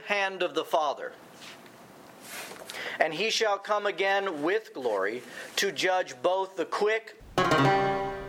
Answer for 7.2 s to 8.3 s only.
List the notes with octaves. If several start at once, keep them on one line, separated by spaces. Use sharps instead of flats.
F#3
F3
D#3
C#3
G3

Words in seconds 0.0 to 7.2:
hand of the Father and he shall come again with glory to judge both the quick,